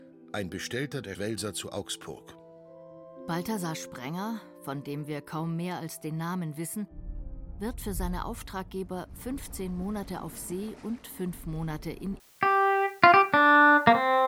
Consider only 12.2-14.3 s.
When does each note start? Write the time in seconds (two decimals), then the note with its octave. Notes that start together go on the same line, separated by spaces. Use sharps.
12.43 G4
13.04 F4
13.14 G4
13.34 D4
13.87 A#3
13.95 C4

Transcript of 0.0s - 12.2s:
ein Bestellter der Welser zu Augsburg. Balthasar Sprenger, von dem wir kaum mehr als den Namen wissen, wird für seine Auftraggeber 15 Monate auf See und 5 Monate in